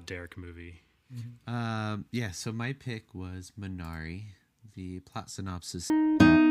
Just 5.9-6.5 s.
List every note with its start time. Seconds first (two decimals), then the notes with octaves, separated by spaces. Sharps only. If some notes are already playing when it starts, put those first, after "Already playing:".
Already playing: D#4
6.20 E2 D#4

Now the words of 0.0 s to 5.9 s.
Derek movie. Um, yeah, so my pick was Minari. The plot synopsis